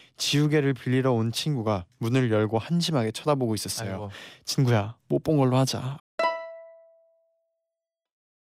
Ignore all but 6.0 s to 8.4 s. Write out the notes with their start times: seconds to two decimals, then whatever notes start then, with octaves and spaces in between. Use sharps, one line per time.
6.19 E5 B5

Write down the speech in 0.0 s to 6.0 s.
지우개를 빌리러 온 친구가 문을 열고 한심하게 쳐다보고 있었어요. 아이고. 친구야, 못 본 걸로 하자.